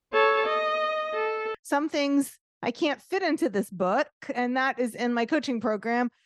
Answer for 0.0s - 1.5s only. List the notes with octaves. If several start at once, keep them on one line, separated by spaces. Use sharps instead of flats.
A4 C#5
D#5
A4